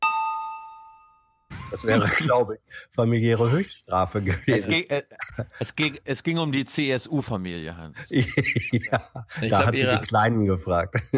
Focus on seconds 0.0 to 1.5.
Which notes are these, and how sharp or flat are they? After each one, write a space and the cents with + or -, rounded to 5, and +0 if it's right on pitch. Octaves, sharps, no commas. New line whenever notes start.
A5 +15 D#6 -10